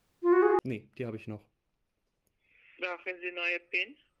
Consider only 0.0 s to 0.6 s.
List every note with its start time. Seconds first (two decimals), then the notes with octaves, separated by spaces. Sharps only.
0.23 F4
0.33 F#4
0.42 G#4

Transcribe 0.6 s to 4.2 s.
Nee, die habe ich noch. Brauchen Sie neue PIN?